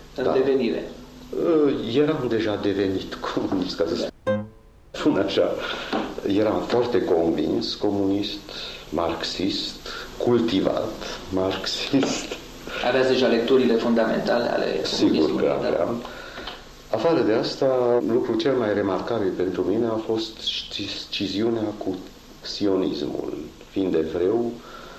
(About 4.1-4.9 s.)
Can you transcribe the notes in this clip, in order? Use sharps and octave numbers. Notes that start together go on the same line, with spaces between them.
G#2 C5